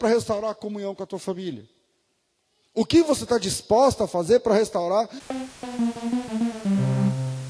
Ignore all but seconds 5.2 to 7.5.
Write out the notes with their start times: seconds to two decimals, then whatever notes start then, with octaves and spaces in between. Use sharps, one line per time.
5.30 C4
5.63 B3
5.79 A#3
5.96 A#3
6.12 B3
6.28 A3
6.41 A#3
6.52 A3
6.65 G3
6.76 C3